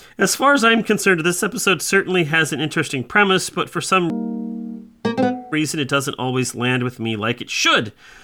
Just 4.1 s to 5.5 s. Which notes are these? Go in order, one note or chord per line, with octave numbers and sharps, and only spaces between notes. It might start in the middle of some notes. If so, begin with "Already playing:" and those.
Already playing: G3 A#3 D#4
A#3
C4
B3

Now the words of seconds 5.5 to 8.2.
reason it doesn't always land with me like it should.